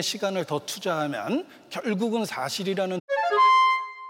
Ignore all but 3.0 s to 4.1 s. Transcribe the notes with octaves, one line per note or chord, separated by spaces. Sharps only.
C#5
A5
F5
G#4
C6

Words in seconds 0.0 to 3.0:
시간을 더 투자하면 결국은 사실이라는